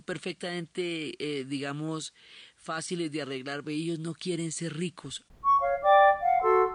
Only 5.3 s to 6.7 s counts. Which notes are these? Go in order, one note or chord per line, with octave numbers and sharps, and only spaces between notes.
C#6
C#5 F5
D5 G5 D6
F5 F#5
F#4 A4 C6 E6